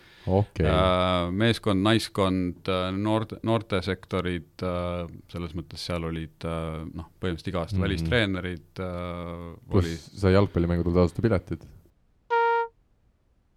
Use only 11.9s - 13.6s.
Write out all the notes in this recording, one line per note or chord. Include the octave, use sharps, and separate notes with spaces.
A#4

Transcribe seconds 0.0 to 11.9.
okay. äh, meeskond, naiskond, äh, noorte, noortesektorid äh,, selles mõttes seal olid noh, põhimõtteliselt iga aasta mm -hmm. välistreenerid pluss sai jalgpallimängudel tasuta piletid